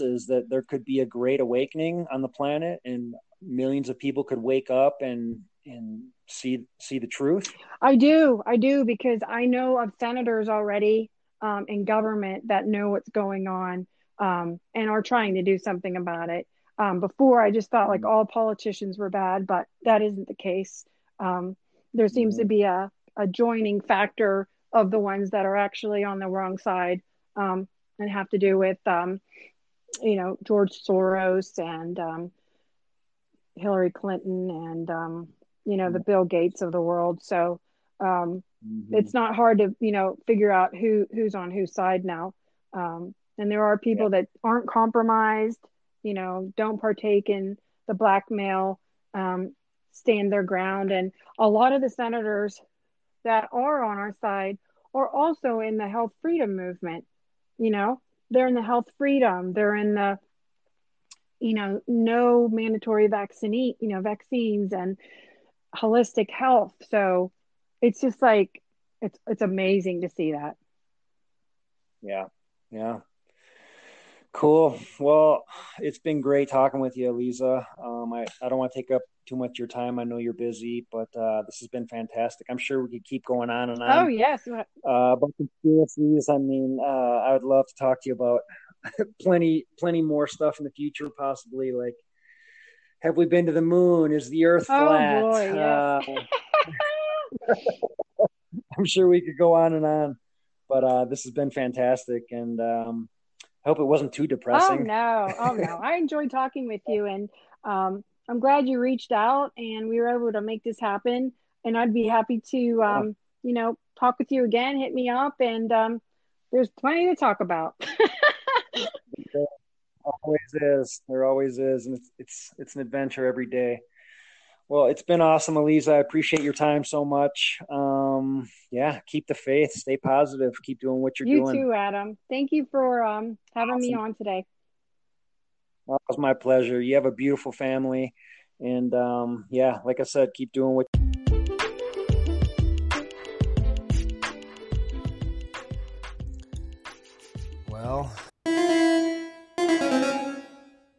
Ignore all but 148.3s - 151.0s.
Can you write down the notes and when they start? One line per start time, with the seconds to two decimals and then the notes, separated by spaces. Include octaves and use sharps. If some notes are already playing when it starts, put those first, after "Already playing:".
148.46 E4
148.57 F4
148.70 E4
149.58 F4
149.69 E4
149.81 C#4
149.91 C4
150.03 C#4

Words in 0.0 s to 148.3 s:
Is that there could be a great awakening on the planet, and millions of people could wake up and and see see the truth? I do, I do, because I know of senators already um, in government that know what's going on um, and are trying to do something about it. Um, before, I just thought like mm-hmm. all politicians were bad, but that isn't the case. Um, there seems mm-hmm. to be a, a joining factor of the ones that are actually on the wrong side um, and have to do with, um, you know, George Soros and Hillary Clinton and, you know, the mm-hmm. Bill Gates of the world. So, um, mm-hmm. it's not hard to you know figure out who who's on whose side now. Um, and there are people yeah. that aren't compromised you know don't partake in the blackmail um, stand their ground. And a lot of the senators that are on our side are also in the health freedom movement you know? They're in the health freedom. They're in the you know no mandatory vaccine you know vaccines and holistic health. So it's just like it's it's amazing to see that. Yeah. Yeah. Cool. Well, it's been great talking with you, Lisa. Um, I, I don't want to take up too much of your time. I know you're busy, but uh, this has been fantastic. I'm sure we could keep going on and on. Oh, yes. Uh, about conspiracies, I mean, uh, I would love to talk to you about plenty, plenty more stuff in the future, possibly. Like, have we been to the moon? Is the Earth oh, flat? Boy, yes. Uh, I'm sure we could go on and on, but uh, this has been fantastic, and um, I hope it wasn't too depressing. Oh no, oh no, I enjoyed talking with you, and um, I'm glad you reached out, and we were able to make this happen. And I'd be happy to, um, you know, talk with you again. Hit me up, and um, there's plenty to talk about. there always is. There always is, and it's it's it's an adventure every day. Well, it's been awesome, Eliza. I appreciate your time so much. Um, yeah, keep the faith, stay positive, keep doing what you're you doing. You too, Adam. Thank you for um, having awesome. me on today. Well, it was my pleasure. You have a beautiful family, and um, yeah, like I said, keep doing what. Well,